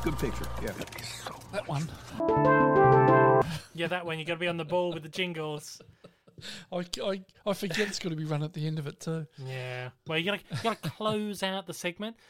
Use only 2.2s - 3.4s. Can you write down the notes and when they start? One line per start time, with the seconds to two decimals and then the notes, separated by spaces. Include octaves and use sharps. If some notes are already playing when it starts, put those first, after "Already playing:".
Already playing: D4 E4
2.29 A4
2.37 D3
2.45 C5
2.60 C4
2.76 G4
2.84 C3
2.92 A4
3.08 E4 C5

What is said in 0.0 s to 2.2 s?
Good picture. Yeah. that one.